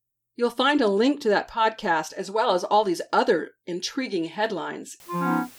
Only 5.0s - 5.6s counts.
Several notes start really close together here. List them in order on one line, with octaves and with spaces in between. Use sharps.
F4 F3 C#4 B3 D#4